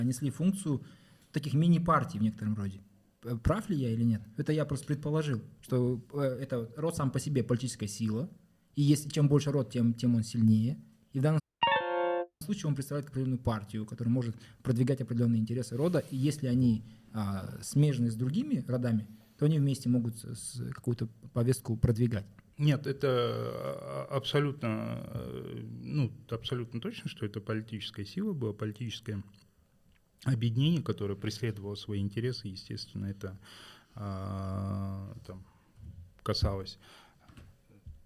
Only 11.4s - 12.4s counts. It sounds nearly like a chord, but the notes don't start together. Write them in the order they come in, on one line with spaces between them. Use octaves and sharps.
A#5 C#5 A5 C5 F4